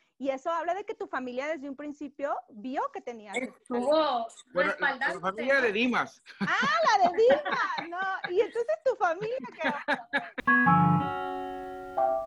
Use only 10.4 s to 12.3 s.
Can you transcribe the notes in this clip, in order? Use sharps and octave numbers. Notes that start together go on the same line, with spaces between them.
B3 C#6 G#6
G2 D3 F3 G#5 C#6 E6
C#4 F#4
E5 G5 D6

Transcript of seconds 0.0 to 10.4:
Y eso habla de que tu familia desde un principio vio que tenías. Estuvo Bueno, la, la familia de Dimas, la de Dima, no. Y entonces tu familia que